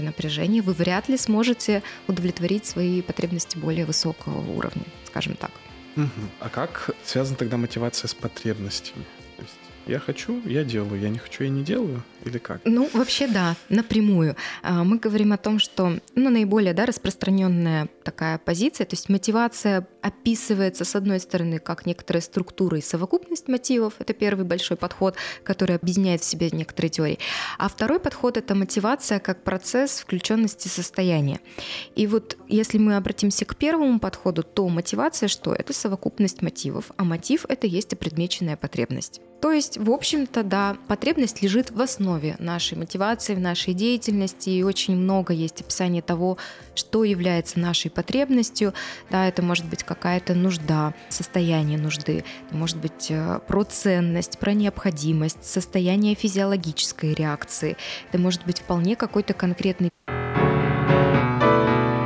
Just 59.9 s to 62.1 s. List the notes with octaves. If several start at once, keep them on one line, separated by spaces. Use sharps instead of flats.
E1
D2 C#3 F#3 A3
E1
D2 C#3 F#3 A3
B2
A3 E4 B4 D5
B2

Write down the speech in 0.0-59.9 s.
напряжение, вы вряд ли сможете удовлетворить свои потребности более высокого уровня, скажем так. А как связана тогда мотивация с потребностями? Я хочу, я делаю, я не хочу, я не делаю, или как? Ну, вообще да, напрямую. А, мы говорим о том, что ну, наиболее да, распространенная такая позиция, то есть мотивация описывается, с одной стороны, как некоторая структура и совокупность мотивов, это первый большой подход, который объединяет в себе некоторые теории. А второй подход– это мотивация как процесс включенности состояния. И вот если мы обратимся к первому подходу, то мотивация что? Это совокупность мотивов, а мотив– это есть опредмеченная потребность. То есть, в общем-то, да, потребность лежит в основе нашей мотивации, в нашей деятельности, и очень много есть описания того, что является нашей потребностью. Да, это может быть какая-то нужда, состояние нужды, может быть э, про ценность, про необходимость, состояние физиологической реакции, это может быть вполне какой-то конкретный